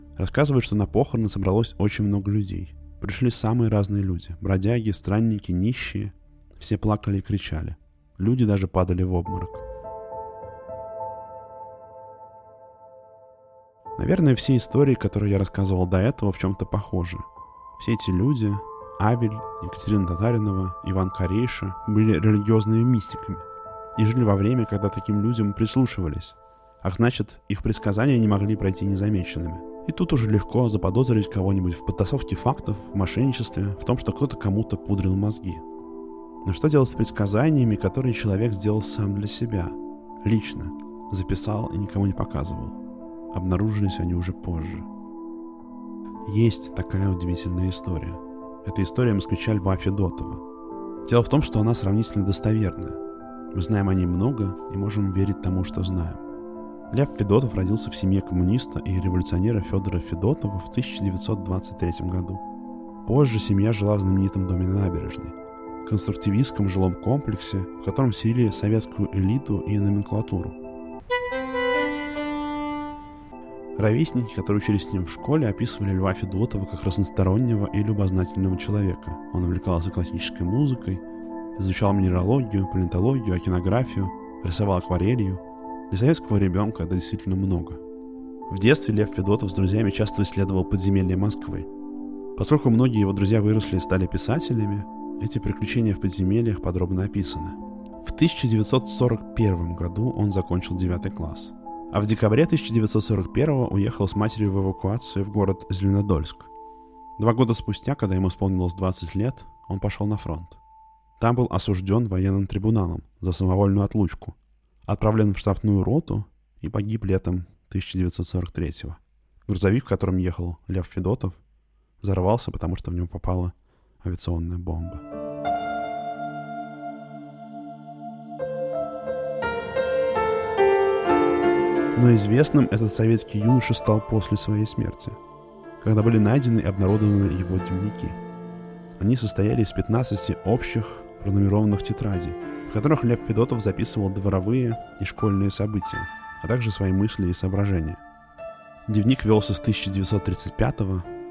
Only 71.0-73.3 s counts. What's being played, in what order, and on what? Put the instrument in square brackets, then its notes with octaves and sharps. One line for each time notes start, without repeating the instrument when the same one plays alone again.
[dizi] B4
[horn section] C4 [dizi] C5
[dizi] B4
[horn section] D4
D4